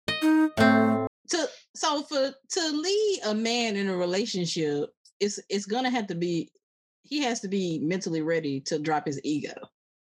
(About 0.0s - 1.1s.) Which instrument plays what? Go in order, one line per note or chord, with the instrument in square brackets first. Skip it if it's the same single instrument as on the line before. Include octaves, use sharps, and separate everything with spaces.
[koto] D#5
[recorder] D#4
[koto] A2 C4 [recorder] A3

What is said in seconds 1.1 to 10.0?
to so for to lead a man in a relationship, it's it's gonna have to be he has to be mentally ready to drop his ego.